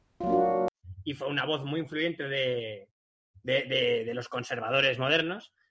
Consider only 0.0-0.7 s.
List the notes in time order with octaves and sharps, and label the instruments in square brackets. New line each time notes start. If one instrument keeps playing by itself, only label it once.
[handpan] F4
F#3
A#3
D4
F#4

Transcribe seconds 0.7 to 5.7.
y fue una voz muy influyente de, de- de- de los conservadores modernos.